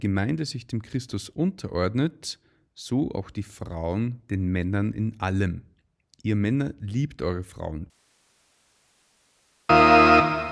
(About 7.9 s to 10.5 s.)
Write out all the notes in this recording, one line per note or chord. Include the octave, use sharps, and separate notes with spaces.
D#2 A#3 F4 E5 D#6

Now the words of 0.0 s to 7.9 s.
Gemeinde sich dem Christus unterordnet, so auch die Frauen den Männern in allem. Ihr Männer liebt eure Frauen,